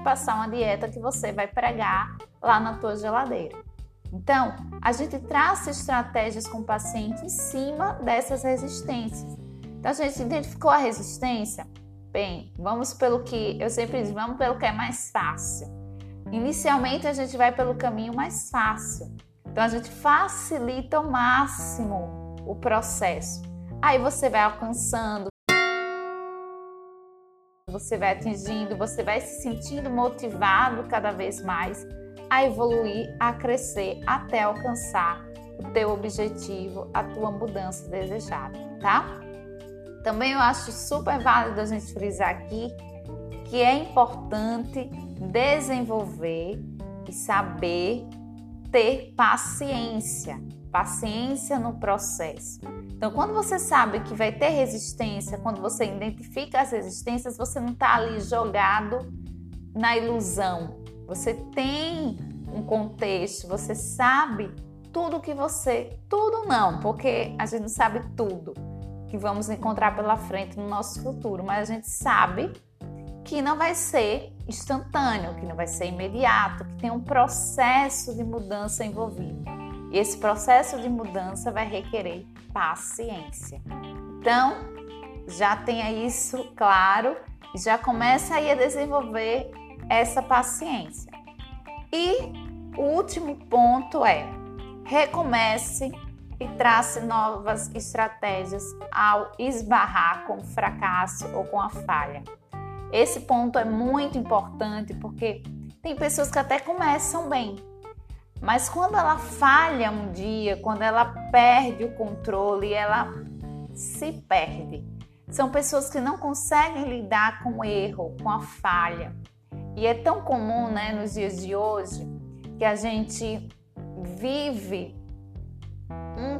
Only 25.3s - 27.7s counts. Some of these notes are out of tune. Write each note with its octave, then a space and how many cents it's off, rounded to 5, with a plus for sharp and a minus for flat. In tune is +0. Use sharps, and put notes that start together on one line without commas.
F#4 +0 F5 +0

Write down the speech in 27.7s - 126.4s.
você vai atingindo, você vai se sentindo motivado cada vez mais a evoluir, a crescer até alcançar teu objetivo, a tua mudança desejada, tá? Também eu acho super válido a gente frisar aqui que é importante desenvolver e saber ter paciência, paciência no processo. Então, quando você sabe que vai ter resistência, quando você identifica as resistências, você não está ali jogado na ilusão. Você tem um contexto, você sabe tudo que você, tudo não, porque a gente não sabe tudo que vamos encontrar pela frente no nosso futuro, mas a gente sabe que não vai ser instantâneo, que não vai ser imediato, que tem um processo de mudança envolvido. E esse processo de mudança vai requerer paciência. Então, já tenha isso claro e já começa aí a desenvolver essa paciência. E o último ponto é: recomece e trace novas estratégias ao esbarrar com o fracasso ou com a falha. Esse ponto é muito importante porque tem pessoas que até começam bem, mas quando ela falha um dia, quando ela perde o controle, ela se perde. São pessoas que não conseguem lidar com o erro, com a falha. E é tão comum, né, nos dias de hoje, que a gente vive um